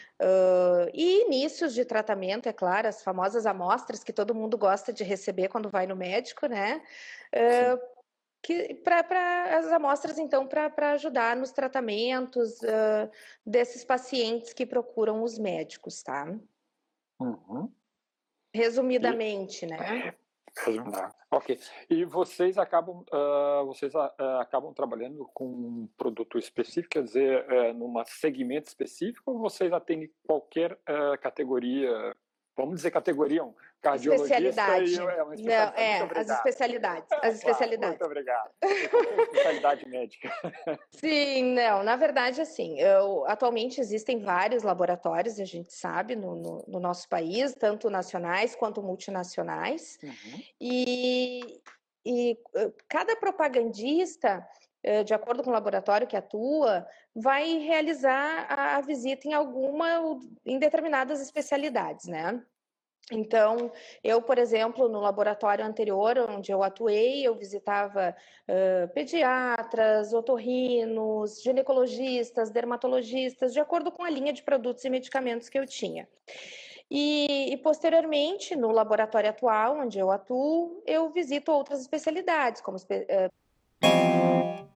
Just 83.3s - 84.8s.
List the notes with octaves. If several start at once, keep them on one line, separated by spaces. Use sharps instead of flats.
E2 F3 G3 C4 D#5 F5 G#5 C#6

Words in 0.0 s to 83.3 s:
uh, e inícios de tratamento, é claro, as famosas amostras que todo mundo gosta de receber quando vai no médico, né? Uh, que para as amostras então para ajudar nos tratamentos uh, desses pacientes que procuram os médicos, tá? Uhum. Resumidamente, e, né? Ok. E vocês acabam, uh, vocês uh, acabam trabalhando com um produto específico, quer dizer, uh, num segmento específico, ou vocês atendem qualquer categoria vamos dizer categoria 1, cardiologista especialidade. E, é, uma especialidade. Não, é, as especialidades, as especialidades. Muito obrigado. especialidade médica. Sim, não, na verdade, assim, eu, atualmente existem vários laboratórios, a gente sabe, no, no, no nosso país, tanto nacionais quanto multinacionais, uhum. e, e eh, cada propagandista de acordo com o laboratório que atua, vai realizar a visita em alguma, em determinadas especialidades, né? Então, eu, por exemplo, no laboratório anterior onde eu atuei, eu visitava uh, pediatras, otorrinos, ginecologistas, dermatologistas, de acordo com a linha de produtos e medicamentos que eu tinha. E, e, posteriormente, no laboratório atual, onde eu atuo, eu visito outras especialidades, como uh,